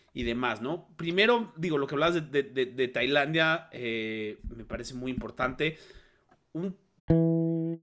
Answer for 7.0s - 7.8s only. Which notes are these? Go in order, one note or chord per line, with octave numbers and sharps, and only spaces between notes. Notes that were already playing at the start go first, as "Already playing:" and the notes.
E3